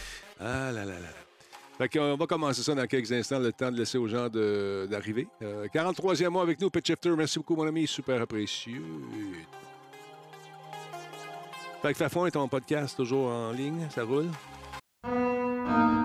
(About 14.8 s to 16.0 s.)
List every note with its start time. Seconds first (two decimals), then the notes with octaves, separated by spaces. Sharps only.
15.04 B3
15.65 A#3 D#4